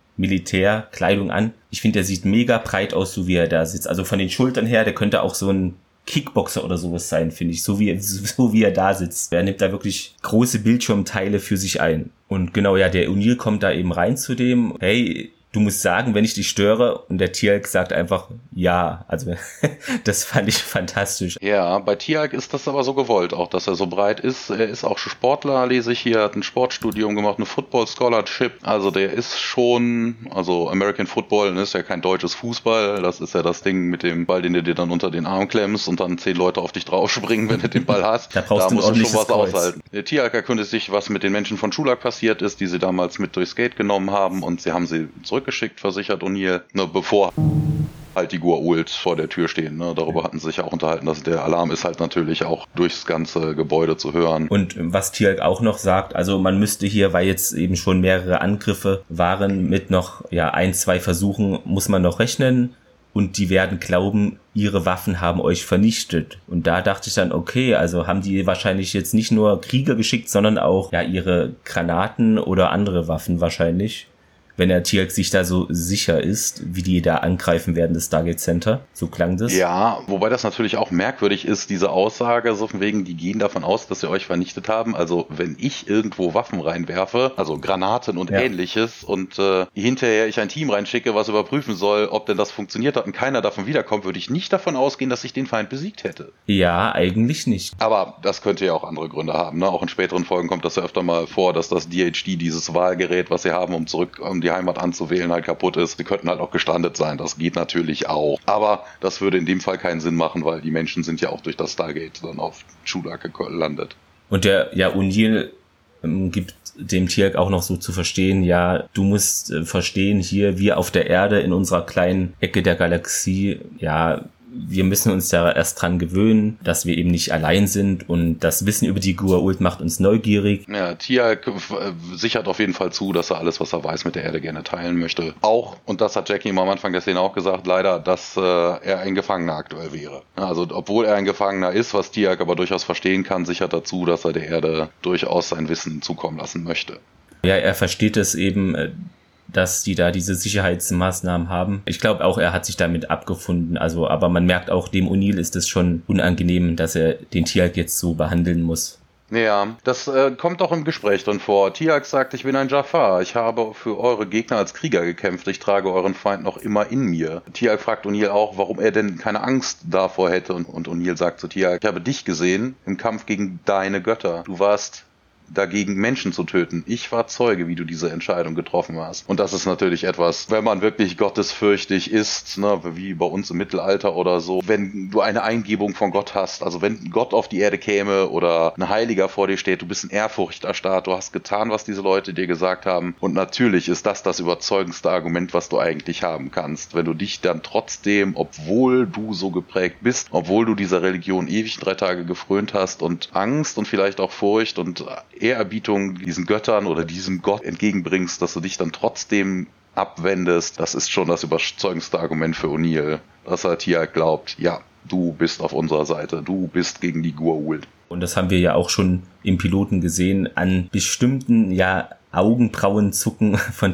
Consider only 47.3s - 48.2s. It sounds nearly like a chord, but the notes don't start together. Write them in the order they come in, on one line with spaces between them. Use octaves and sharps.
D#3 A2 F2 D3